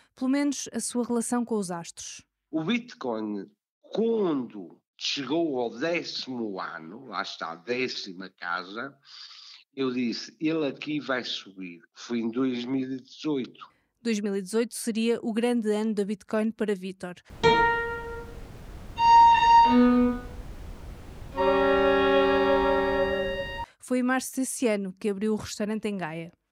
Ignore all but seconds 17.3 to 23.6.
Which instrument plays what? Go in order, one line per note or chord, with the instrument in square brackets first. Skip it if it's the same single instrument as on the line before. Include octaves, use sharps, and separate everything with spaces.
[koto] A#4
[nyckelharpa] A#5
A#5
B3
[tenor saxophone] G3 [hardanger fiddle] C#4 [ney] C#5 [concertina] A#5